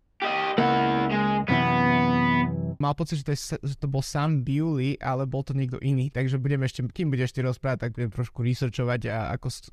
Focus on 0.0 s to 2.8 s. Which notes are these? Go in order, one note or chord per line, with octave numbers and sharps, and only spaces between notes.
G4 D#5
C#2 A#3 E4 F#5
G#3
F#2 C3 E3 B3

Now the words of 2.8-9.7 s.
mal pocit, že to, je, že to bol Sam Bewley, ale bol to niekto iný, takže budem ešte, kým budeš ty rozprávať, tak budem trošku researchovať a ako